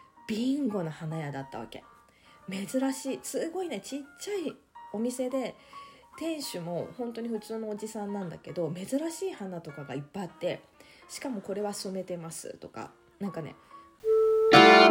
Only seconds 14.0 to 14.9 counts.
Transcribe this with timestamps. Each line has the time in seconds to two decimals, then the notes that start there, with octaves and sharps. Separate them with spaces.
14.04 A4
14.53 G3 A3 E4 F4 D5 F#5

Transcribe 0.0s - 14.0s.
ビンゴな花屋だったわけ珍しいすごいねちっちゃいお店で店主も本当に普通のおじさんなんだけど珍しい花とかがいっぱいあってしかもこれは染めてますとかなんかね